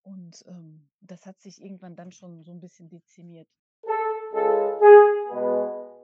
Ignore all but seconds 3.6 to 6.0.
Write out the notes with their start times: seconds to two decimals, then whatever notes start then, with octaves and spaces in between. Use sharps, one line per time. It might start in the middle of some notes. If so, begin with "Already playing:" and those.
3.87 A4
4.33 C#2 C#3 G#3 A4
4.81 G#4
5.28 B2 G#3 B3